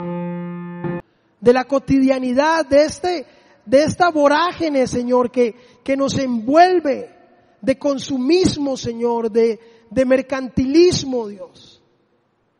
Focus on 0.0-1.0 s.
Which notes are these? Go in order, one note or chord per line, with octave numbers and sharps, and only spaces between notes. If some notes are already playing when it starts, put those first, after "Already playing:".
Already playing: F3
F3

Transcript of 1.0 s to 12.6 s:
de la cotidianidad, de este de esta vorágine, Señor, que, que nos envuelve de consumismo, Señor, de, de mercantilismo, Dios.